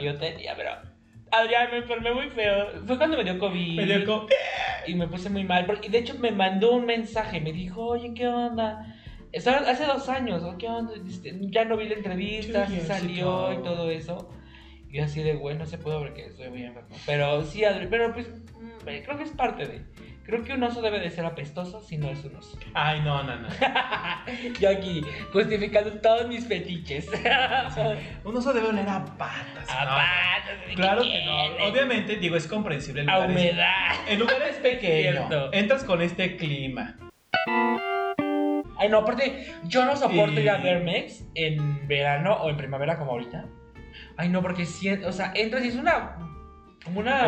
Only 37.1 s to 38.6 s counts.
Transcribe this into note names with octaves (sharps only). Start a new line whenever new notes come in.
E5 F#5
A#3 B3 F4 A5 B5
G4 F5
D4 G4